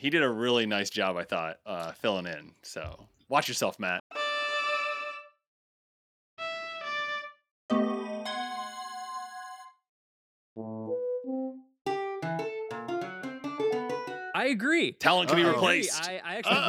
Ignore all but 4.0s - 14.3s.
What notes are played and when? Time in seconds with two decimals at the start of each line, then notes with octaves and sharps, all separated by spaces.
4.14 D5 E6
6.39 E5
6.84 D5
7.70 A3 B3 G4 D#5
8.25 F#5 C6 G#6
10.56 A2
10.89 B4
11.26 C4
11.86 G4
12.22 E3
12.39 A4
12.71 A#2
12.88 F4
13.01 F#3
13.23 C4
13.44 D4
13.60 A4
13.72 B3
13.89 B4
14.07 F#4